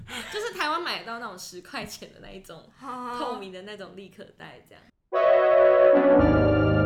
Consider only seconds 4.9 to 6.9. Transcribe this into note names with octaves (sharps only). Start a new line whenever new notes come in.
F#4 B4 C#5 D#5 E5
F#3 B3 C#4 D4
G#1 D#2 G#2 D5 F6